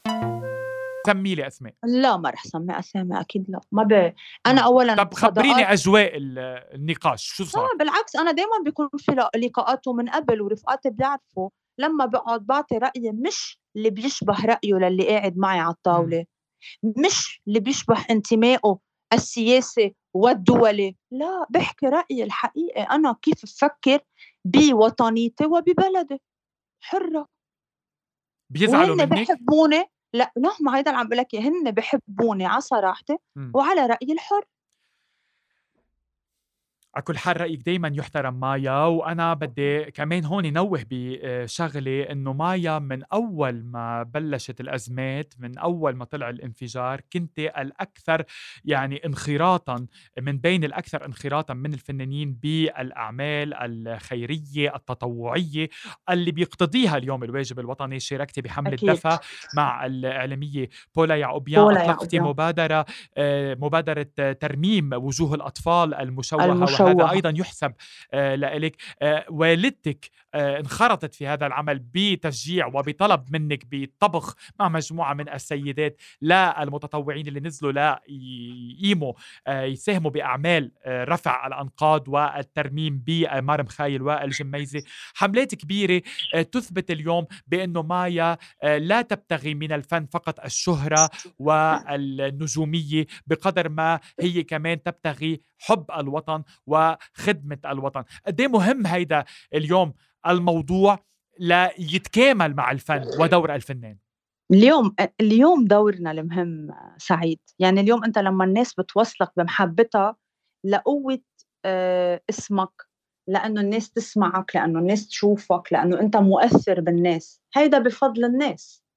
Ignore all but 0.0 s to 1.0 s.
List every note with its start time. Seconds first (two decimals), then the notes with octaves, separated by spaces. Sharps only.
0.06 A3 F5 B5
0.22 A#2
0.41 C5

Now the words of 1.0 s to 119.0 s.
سمي لي أسماء. لا ما رح سمي أسامي أكيد لا. ما ب... أنا اولا طب خبريني صداقات... أجواء النقاش شو صار؟ لا بالعكس أنا دائما بيكون في لقاءات من قبل ورفقاتي بيعرفوا. لما بقعد بعطي رأيي مش اللي بيشبه رأيه للي قاعد معي على الطاولة. مش اللي بيشبه انتمائه السياسي والدولي. لا بحكي رأيي الحقيقي. أنا كيف بفكر بوطنيتي وببلدي. حرة. بيزعلوا منك؟ بحبوني لا لا ما هيدا اللي عم بقول لك هن بحبوني على صراحتي وعلى رأيي الحر. على كل حال رأيك دايما يحترم مايا وأنا بدي كمان هون نوه بشغلة إنه مايا من أول ما بلشت الأزمات من أول ما طلع الانفجار كنت الأكثر يعني انخراطا من بين الأكثر انخراطا من الفنانين بالأعمال الخيرية التطوعية اللي بيقتضيها اليوم الواجب الوطني. شاركتي بحملة دفا مع الإعلامية بولا يعقوبيان. أطلقتي مبادرة آه، مبادرة ترميم وجوه الأطفال المشوهة, المشوهة. هذا أيضا يحسب آه، لك آه، والدتك آه، انخرطت في هذا العمل بتشجيع وبطلب منك بالطبخ مع مجموعة من السيدات للمتطوعين اللي نزلوا لا يقيموا يساهموا بأعمال رفع الأنقاض والترميم بمرم خايل والجميزة. حملات كبيرة تثبت اليوم بأنه مايا لا تبتغي من الفن فقط الشهرة والنجومية بقدر ما هي كمان تبتغي حب الوطن وخدمة الوطن. قد إيه مهم هيدا اليوم الموضوع ليتكامل مع الفن ودور الفنان؟ اليوم اليوم دورنا المهم سعيد. يعني اليوم أنت لما الناس بتوصلك بمحبتها لقوة آه، اسمك لأنه الناس تسمعك لأنه الناس تشوفك لأنه أنت مؤثر بالناس هيدا بفضل الناس.